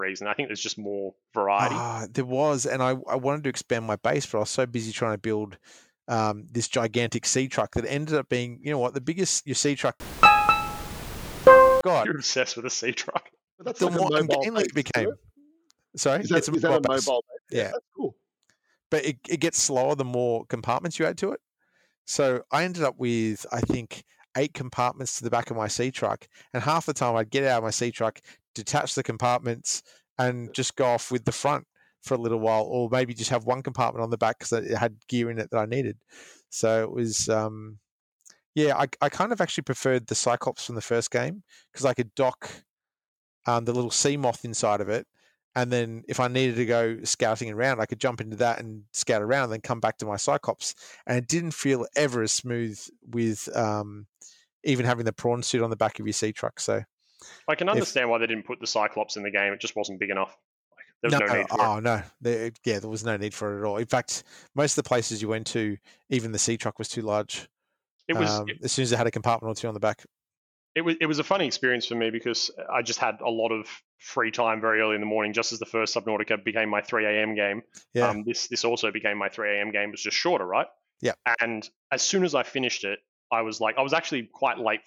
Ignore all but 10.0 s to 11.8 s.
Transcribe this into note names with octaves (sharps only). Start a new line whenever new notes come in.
G#5 D#6 E6
E6
C5